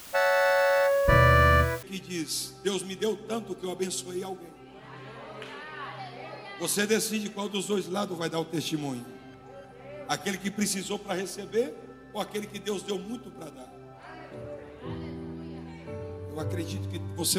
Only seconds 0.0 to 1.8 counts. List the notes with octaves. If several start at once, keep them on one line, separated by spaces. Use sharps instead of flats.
C#5 E5 F#5 A5
D#2 B2 E4 B4 D5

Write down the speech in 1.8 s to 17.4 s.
que diz, Deus me deu tanto que eu abençoei alguém. Você decide qual dos dois lados vai dar o testemunho. Aquele que precisou para receber ou aquele que Deus deu muito para dar? Eu acredito que você